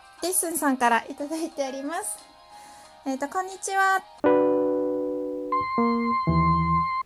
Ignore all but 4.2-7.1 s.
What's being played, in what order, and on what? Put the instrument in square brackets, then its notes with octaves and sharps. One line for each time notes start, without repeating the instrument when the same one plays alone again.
[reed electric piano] D4 F#4 B4
[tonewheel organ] C6
[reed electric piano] A#3
D#2 E3